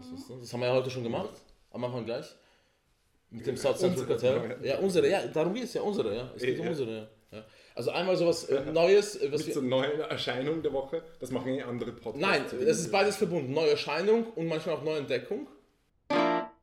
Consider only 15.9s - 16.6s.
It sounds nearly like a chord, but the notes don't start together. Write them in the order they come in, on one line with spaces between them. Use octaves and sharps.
D4 F3 A#3 E4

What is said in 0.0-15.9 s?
weißt du? Das haben wir ja heute schon gemacht. Am Anfang gleich. Mit dem South Central Unsere Cartel. Ja, unsere, ja, darum geht es ja, unsere, ja. Es geht um Ja. unsere, ja. ja. Also einmal sowas äh, Neues, äh, was Mit so neuen Erscheinungen der Woche, das machen eh andere Podcasts. Nein, das ist beides verbunden. Neuerscheinung und manchmal auch Neuentdeckung.